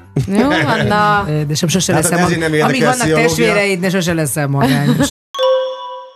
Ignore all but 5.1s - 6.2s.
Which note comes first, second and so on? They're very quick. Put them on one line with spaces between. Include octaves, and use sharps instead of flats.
C#6 C5 B5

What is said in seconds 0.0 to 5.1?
Jó van, na. De sem sose Hát leszel nem Amíg vannak testvéreid, de sose leszel magányos.